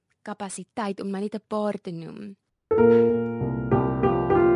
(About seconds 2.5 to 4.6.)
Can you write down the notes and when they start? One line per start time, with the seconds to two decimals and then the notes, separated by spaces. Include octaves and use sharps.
2.71 A4
2.78 A#2 A#4
3.09 A#2
3.41 C2
3.71 C2 G4
4.03 F3 G4
4.30 G4
4.35 F4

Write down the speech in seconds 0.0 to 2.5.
kapasiteit om maar net 'n paar te noem.